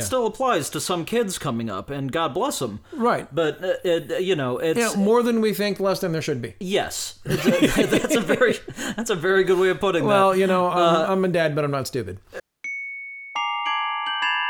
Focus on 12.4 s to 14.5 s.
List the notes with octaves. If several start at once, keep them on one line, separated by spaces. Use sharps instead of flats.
C#7
G#5 A#5 D6 C7 F7
A5 D6 G#6 C7 D7 F#7
G6 F#7
B5 G#6 A6 C7 E7 F7